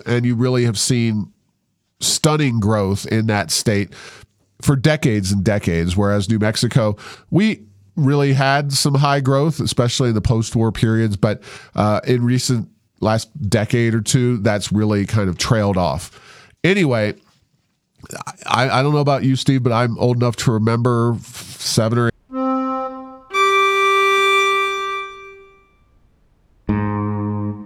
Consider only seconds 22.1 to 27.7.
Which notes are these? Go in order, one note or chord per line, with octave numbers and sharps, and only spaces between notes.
C4
G4 D6
G#2